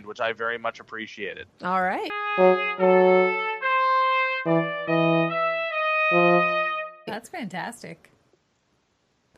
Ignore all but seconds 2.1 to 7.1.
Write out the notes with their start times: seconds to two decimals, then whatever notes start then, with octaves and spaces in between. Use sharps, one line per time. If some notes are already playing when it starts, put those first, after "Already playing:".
Already playing: G#4
2.38 F#3
2.80 F#3 A4
3.62 C5
4.46 E3 D5
4.88 E3 D#5
5.29 E5
5.71 D#5
6.12 F3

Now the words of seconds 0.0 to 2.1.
which I very much appreciated. All right.